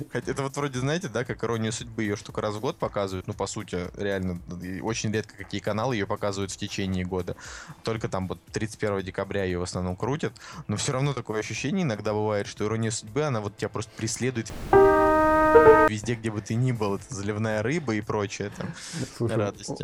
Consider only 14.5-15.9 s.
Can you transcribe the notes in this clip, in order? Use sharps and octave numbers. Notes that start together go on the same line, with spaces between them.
D#4 G4
A#4
A4